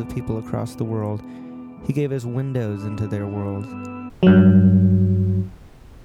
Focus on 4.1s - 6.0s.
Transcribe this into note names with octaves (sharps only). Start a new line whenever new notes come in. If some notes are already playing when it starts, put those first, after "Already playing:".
G2 F#3